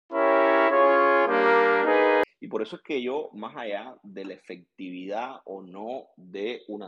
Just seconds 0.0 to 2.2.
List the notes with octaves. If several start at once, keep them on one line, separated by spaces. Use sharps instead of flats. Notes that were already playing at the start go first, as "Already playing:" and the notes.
C#4 E4 G4 A#4 C#5
C#4 F4 G#4 C#5
G3 A#3 D4 G4 A#4
A#3 D#4 G#4 B4